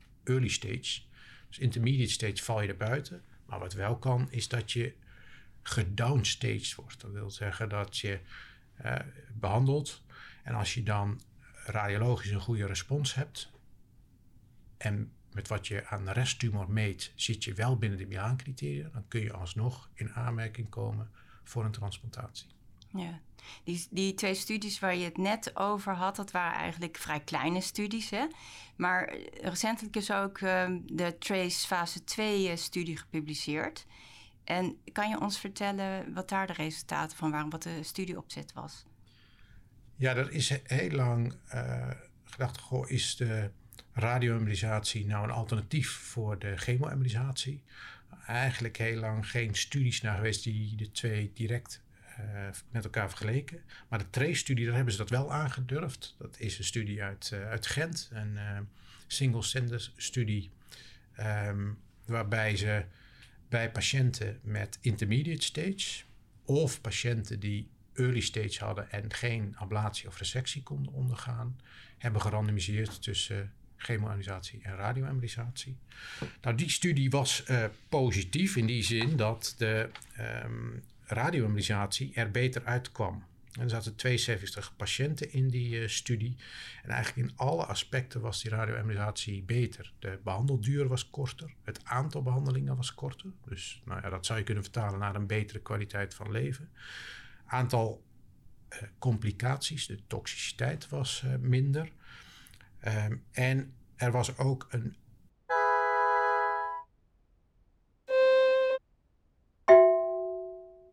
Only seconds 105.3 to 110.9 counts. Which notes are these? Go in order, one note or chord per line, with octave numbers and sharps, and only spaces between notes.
G#4 B4 E5 G#5 B5
C5
F#4 E5 G5 C6